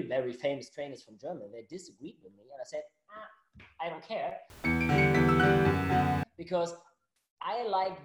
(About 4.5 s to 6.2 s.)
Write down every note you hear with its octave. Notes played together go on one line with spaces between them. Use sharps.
E2 C#7
D7
D3 G3
C#7
E2 B6
E6
D3 G3 F#6
F#2
D3 F#3 B3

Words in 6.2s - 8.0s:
because I like